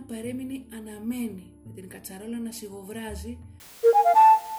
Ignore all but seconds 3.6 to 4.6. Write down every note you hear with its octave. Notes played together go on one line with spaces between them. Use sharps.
A#4
G#5
F5
A5